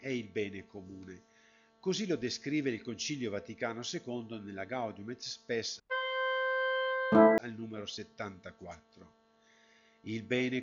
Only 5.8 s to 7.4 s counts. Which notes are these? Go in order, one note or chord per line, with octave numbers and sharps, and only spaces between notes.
C5
A3 E4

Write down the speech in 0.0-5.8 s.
è il bene comune. Così lo descrive il Concilio Vaticano II nella Gaudium et Spes